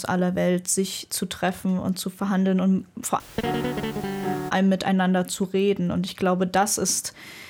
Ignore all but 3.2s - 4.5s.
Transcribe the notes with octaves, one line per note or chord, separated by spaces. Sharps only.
A3
D2 D3 F#3 A#3
A#3
B3
G#3
A3
G#3
G3
D2 D3 F#3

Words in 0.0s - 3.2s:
aller Welt, sich zu treffen und zu verhandeln und vor